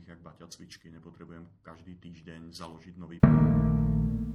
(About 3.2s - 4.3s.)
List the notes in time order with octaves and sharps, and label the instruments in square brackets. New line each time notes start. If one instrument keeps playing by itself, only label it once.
[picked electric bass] A#1 D#3 A3 A#3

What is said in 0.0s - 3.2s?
ich jak baťa cvičky, nepotrebujem každý týždeň založiť nový